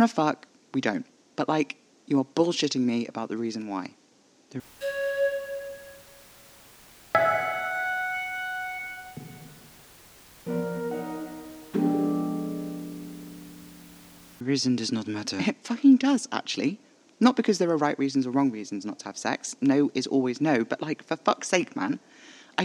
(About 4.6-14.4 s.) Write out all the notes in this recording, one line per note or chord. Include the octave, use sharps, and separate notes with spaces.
C#5
E5 F#5 G#5
F3 B3 A#4 D5
D#4 C#5 F#5
F3 G#3 B3 D4 G4 A4